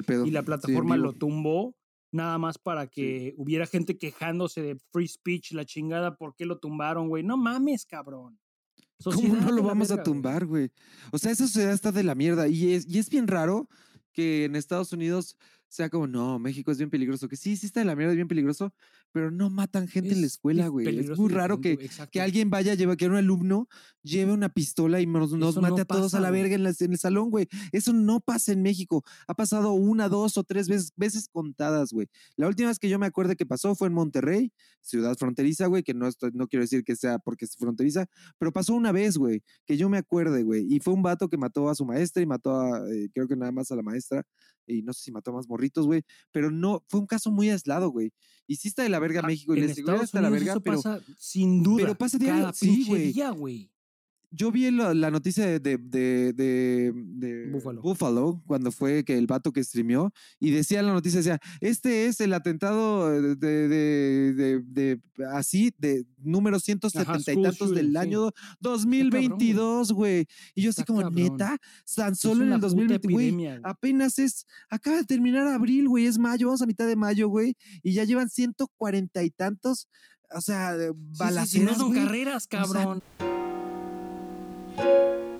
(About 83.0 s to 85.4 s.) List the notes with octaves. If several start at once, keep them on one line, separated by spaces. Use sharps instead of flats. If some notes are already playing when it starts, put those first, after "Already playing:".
F#3 G3 B3 D#4 F4
A#3 C#4 F4 B4 C#5 G#5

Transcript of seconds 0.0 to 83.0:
pedo. Y la plataforma lo tumbó. nada más para que hubiera gente quejándose de free speech, la chingada, ¿por qué lo tumbaron, güey? No mames, cabrón. ¿Cómo no lo vamos a tumbar, güey? O sea, esa sociedad está de la mierda. Y es, y es bien raro que en Estados Unidos sea como, no, México es bien peligroso. Que sí, sí está de la mierda, es bien peligroso, pero no matan gente en la Es escuela, güey. Es muy raro que, exacto. que alguien vaya, lleve, que un alumno lleve una pistola y nos, mate no a todos pasa, a la verga en, la- en el salón, güey. Eso no pasa en México. Ha pasado una, dos o tres veces, veces contadas, güey. La última vez que yo me acuerdo que pasó fue en Monterrey, ciudad fronteriza, güey, que no, estoy, no quiero decir que sea porque es fronteriza, pero pasó una vez, güey, que yo me acuerde, güey. Y fue un vato que mató a su maestra y mató a, eh, creo que nada más a la maestra. Y no sé si mató a más morritos, güey. Pero no, fue un caso muy aislado, güey. Y sí está de la verga Ah, México y en la seguridad está de la verga, eso pero pasa sin duda. pero pasa diario, cada sí, güey. Yo vi la, la noticia de, de, de, Buffalo. Buffalo cuando fue que el vato que streameó y decía la noticia, decía, este es el atentado de, de, de- de- de- así, de número 170 Ajá, y tantos del sí. año 2022, güey. Y yo así como, cabrón. neta, tan solo en el puta 2020, güey. epidemia, güey. Apenas es, acaba de terminar abril, güey, es mayo, vamos a mitad de mayo, güey, y ya llevan 140 y tantos, o sea, Sí, sí, sí, balaceras, no son carreras, O sea, cabrón.